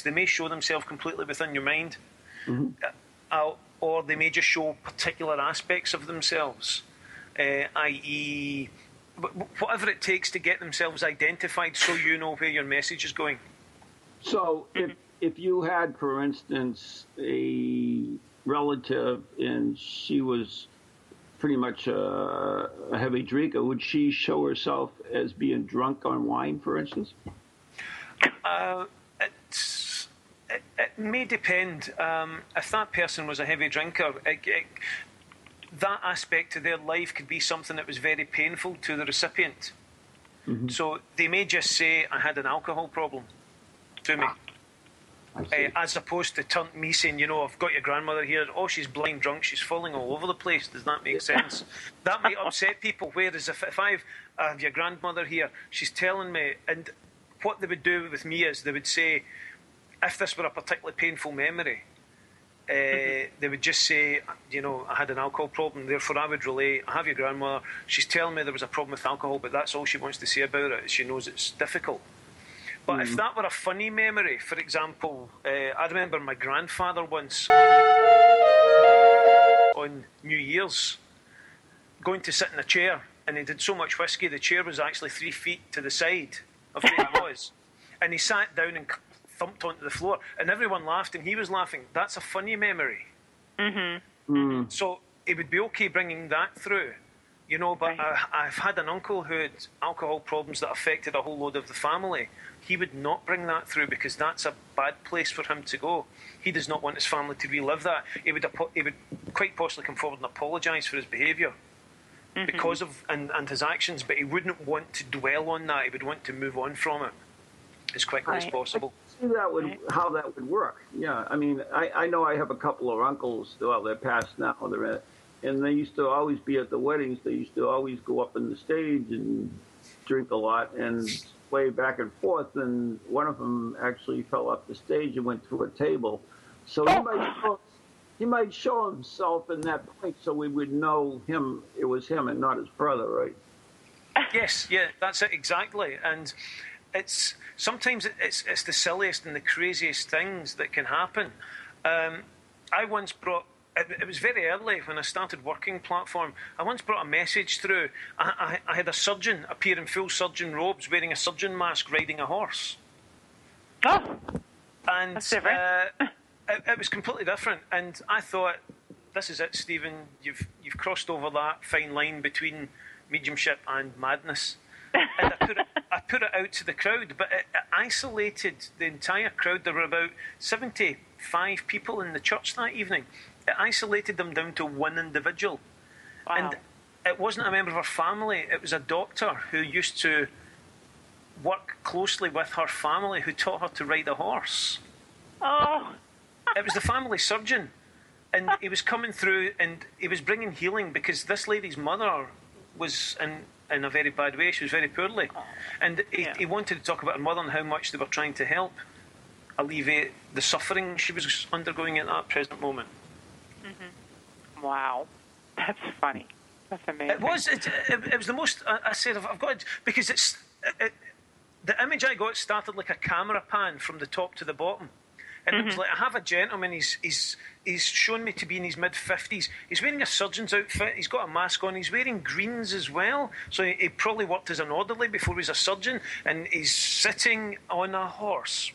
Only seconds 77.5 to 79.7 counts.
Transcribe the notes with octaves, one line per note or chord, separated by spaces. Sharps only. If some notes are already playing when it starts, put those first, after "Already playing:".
Already playing: A4 F#5
A#4 F5
A4
A#4
C5 D#5
A#4 C#5
F5
F5
A#4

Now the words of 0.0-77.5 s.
They may show themselves completely within your mind, mm-hmm. uh, or they may just show particular aspects of themselves, uh, i.e whatever it takes to get themselves identified so you know where your message is going. So if if you had, for instance, a relative and she was pretty much a, a heavy drinker, would she show herself as being drunk on wine, for instance? Uh, it, it, may depend. Um, if that person was a heavy drinker, it, that aspect of their life could be something that was very painful to the recipient. Mm-hmm. So they may just say, I had an alcohol problem to me. See. Uh, as opposed to turn, me saying, you know, I've got your grandmother here. Oh, she's blind drunk. She's falling all over the place. Does that make sense? that might upset people. Whereas if, if I've, I have your grandmother here, she's telling me, and what they would do with me is they would say, if this were a particularly painful memory, uh, they would just say, you know, I had an alcohol problem, therefore I would relate, I have your grandmother, she's telling me there was a problem with alcohol, but that's all she wants to say about it. She knows it's difficult. But if that were a funny memory, for example, uh, I remember my grandfather once